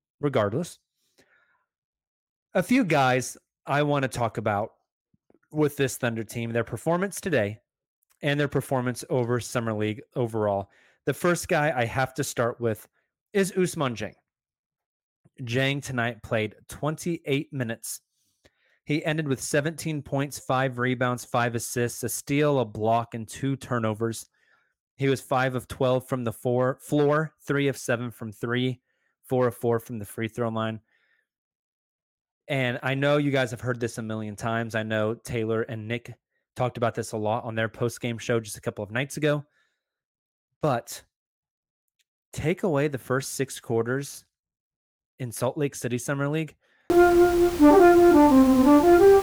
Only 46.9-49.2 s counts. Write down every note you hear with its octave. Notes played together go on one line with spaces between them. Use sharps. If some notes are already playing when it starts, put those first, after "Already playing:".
Already playing: F4
D4
G4
F4
F4
D4
C4
C4
C4
D4
F4
G4